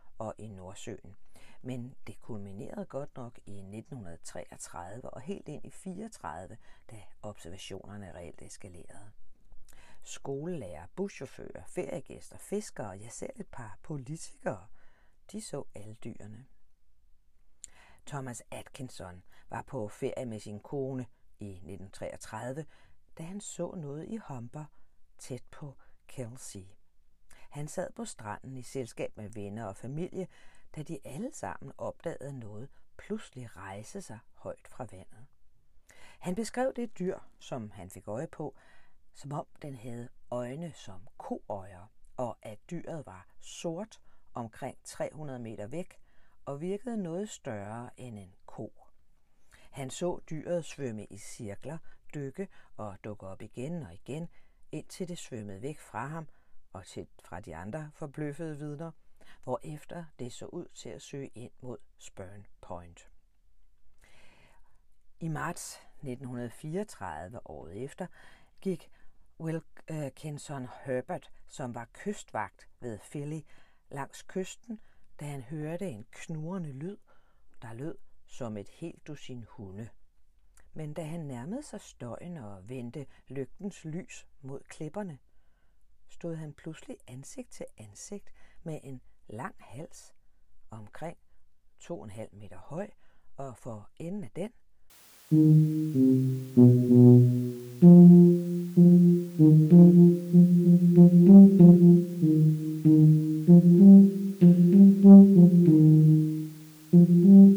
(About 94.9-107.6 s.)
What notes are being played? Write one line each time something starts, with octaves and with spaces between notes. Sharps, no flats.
D#3
C3
B2
B2
F3
F3
D#3
F3
F3
F3
F3
G3
F3
D#3
D#3
F3
G3
F3
G3
G3
F3
D#3
F3
G3